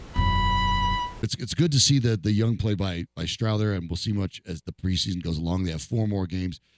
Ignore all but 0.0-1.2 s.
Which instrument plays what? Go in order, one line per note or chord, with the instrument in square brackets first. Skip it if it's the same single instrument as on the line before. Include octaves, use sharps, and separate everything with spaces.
[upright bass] E1 F#2 [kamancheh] B5